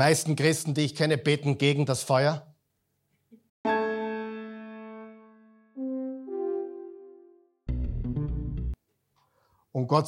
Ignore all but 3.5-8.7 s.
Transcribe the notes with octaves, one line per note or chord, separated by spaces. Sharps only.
A3 A5 G#6
C4
F4 G4
B1
D#1
B2
D3
A#1
B1